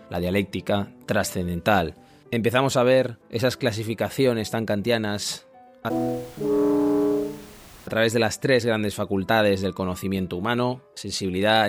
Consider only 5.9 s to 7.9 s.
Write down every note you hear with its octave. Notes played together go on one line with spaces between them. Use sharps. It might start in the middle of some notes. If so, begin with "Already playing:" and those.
Already playing: B2 B3 E4
D3 G#3 D4 G#4